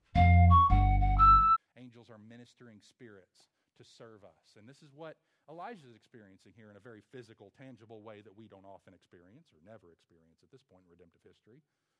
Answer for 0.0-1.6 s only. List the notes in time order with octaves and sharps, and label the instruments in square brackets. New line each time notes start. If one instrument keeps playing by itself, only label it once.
[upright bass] F2 [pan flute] F5
[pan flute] C#6
[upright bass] G1 G3 [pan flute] F#5
[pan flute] F#5
E6